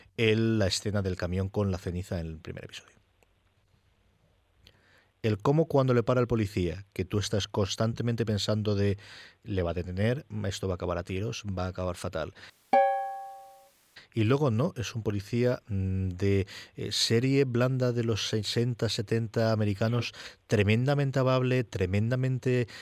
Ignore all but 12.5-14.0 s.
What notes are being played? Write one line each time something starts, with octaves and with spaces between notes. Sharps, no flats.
C#5 G5